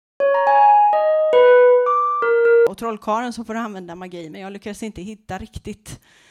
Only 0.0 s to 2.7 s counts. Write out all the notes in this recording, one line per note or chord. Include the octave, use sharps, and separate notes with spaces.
C#5
A#5
G#5
D#5
B4
D6
A#4
A#4